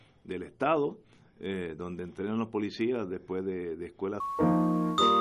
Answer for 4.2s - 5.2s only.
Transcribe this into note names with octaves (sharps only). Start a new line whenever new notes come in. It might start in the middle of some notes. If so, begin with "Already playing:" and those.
Already playing: C#6
F3 A#3 D#4 A#4
G3 A#3 F4 A#4 D#6